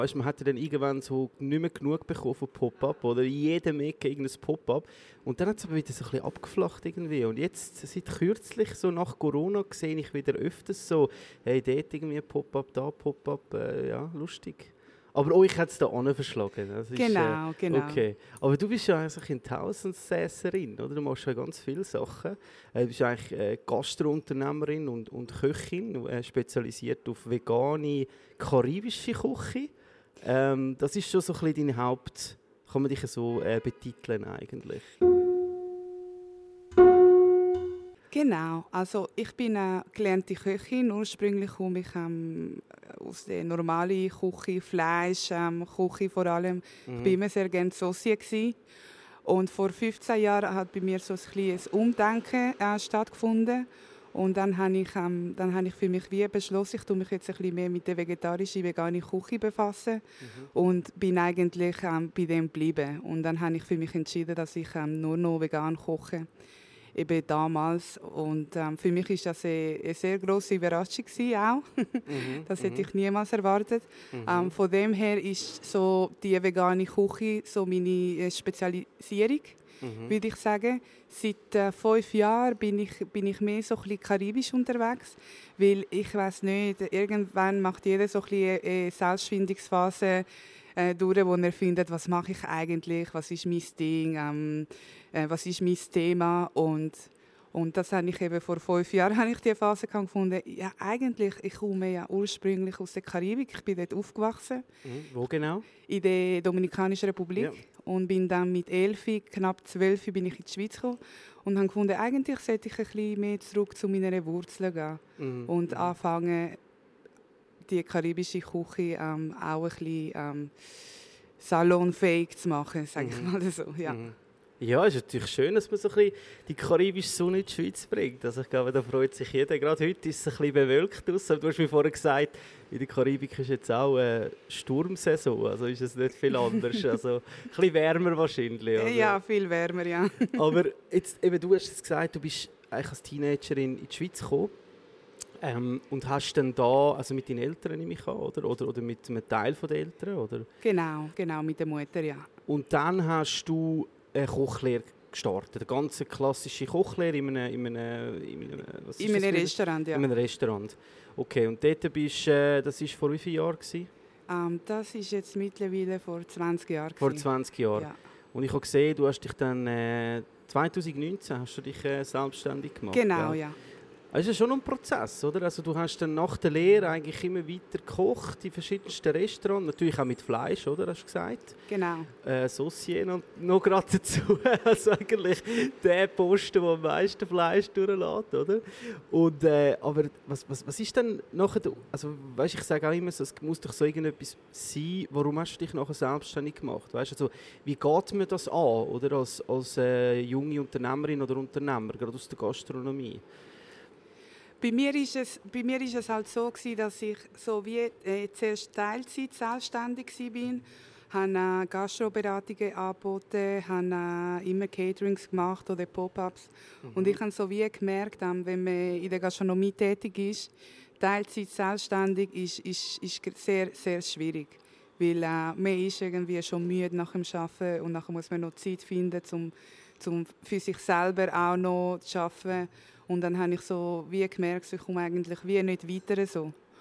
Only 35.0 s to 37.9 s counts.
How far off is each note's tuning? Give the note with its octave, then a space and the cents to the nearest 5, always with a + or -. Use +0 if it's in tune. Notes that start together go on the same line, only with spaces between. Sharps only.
F#4 -45
F#4 -35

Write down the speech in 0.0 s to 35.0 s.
Weißt, man hat ja dann irgendwann so nicht mehr genug bekommen von Pop-Up oder jedem Ecke irgendein Pop-Up. Und dann hat es aber wieder so ein bisschen abgeflacht irgendwie. Und jetzt, seit kürzlich, so nach Corona, sehe ich wieder öfters so, hey, dort irgendwie Pop-Up, da Pop-Up, äh, ja, lustig. Aber euch hat es da verschlagen. Das ist, genau, äh, genau. Okay. Aber du bist ja eigentlich eine Tausendsässerin, oder? Du machst ja ganz viele Sachen. Äh, du bist eigentlich äh, Gastrounternehmerin und, und Köchin, äh, spezialisiert auf vegane, karibische Küche. Ähm, das ist schon so ein bisschen dein Haupt... Kann man dich so äh, betiteln eigentlich?